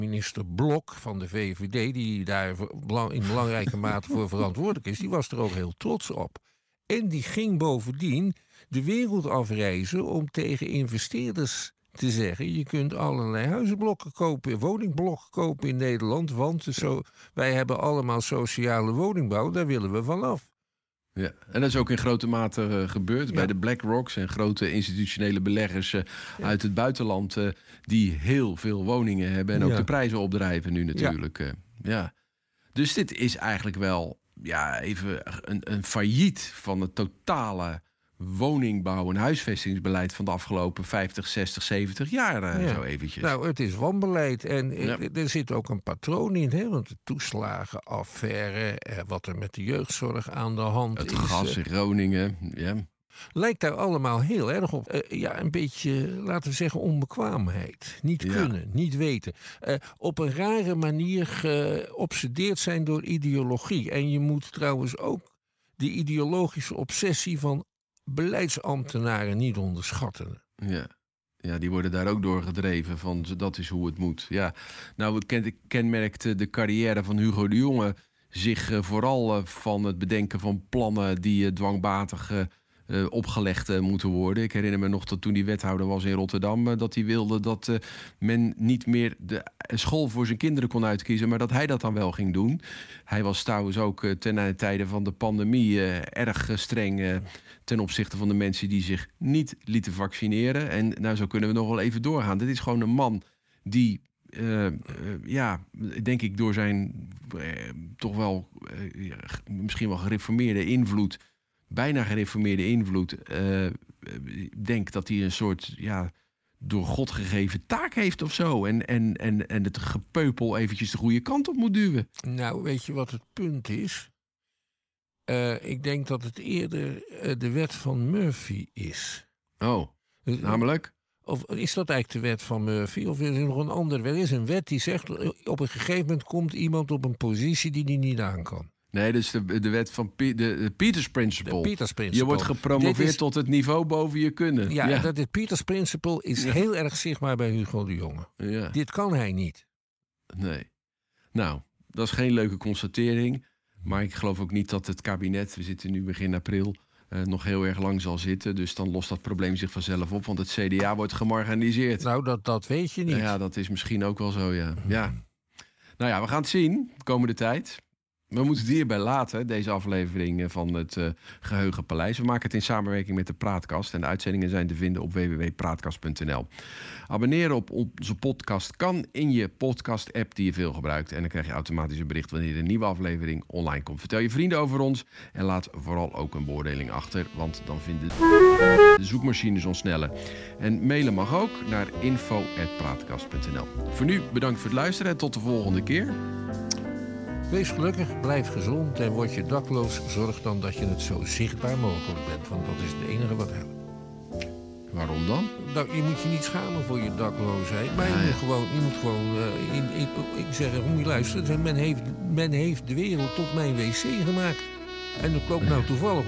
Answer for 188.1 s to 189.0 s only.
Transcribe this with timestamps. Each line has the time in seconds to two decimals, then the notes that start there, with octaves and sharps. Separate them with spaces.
188.20 E4
188.31 G#4
188.39 F#4
188.57 A#2 F#3 A#4
188.77 G#4